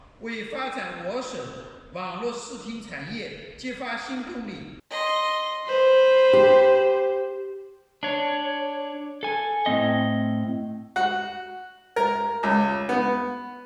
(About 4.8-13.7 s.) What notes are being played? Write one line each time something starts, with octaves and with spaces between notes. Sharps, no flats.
D#5 C6
B4 C5
G4
D4 C#5
A4 G#5
A2 C4 D#5
F#4
A#4
C#2
B3